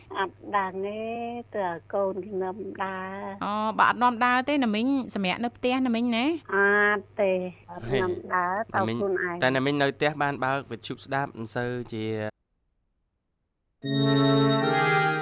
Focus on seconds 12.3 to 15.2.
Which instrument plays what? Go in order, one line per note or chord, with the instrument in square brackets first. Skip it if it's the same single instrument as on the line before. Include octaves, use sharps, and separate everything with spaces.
[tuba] C#3 [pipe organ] A3 A#6
[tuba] D#3 [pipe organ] G4 G#4 [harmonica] A#4 G5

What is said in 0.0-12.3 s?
អត់ដឹងទេទើកូនខ្ញុំដើរអូបើអត់នាំដើរទេណាមីងសម្រាប់នៅផ្ទះណាមីងណាអត់ទេខ្ញុំដើរទៅខ្លួនឯងតែណាមីងនៅផ្ទះបានបើកវិទ្យុស្ដាប់មិនសូវជា